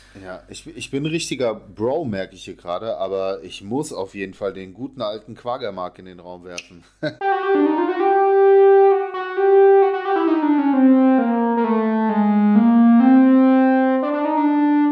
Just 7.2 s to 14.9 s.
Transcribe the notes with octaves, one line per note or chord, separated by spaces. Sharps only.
G4
F#4
G4
D4
D#4
F4
F#4
G4
F#4
F#4
G4
F#4
F#4
G4
E4
D#4
D4
C#4
C4
A#3
A#3
A3
G#3
A#3
C4
D4
D4
D#4
D4